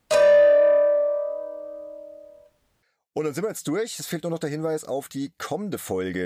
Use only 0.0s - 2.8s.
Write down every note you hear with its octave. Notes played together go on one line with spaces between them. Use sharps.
D#4 B4 D5